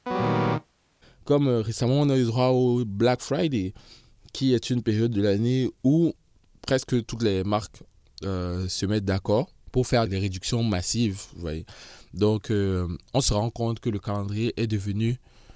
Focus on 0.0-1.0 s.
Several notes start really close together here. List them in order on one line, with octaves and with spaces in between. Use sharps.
B3 F#3 G3 A#2 D#3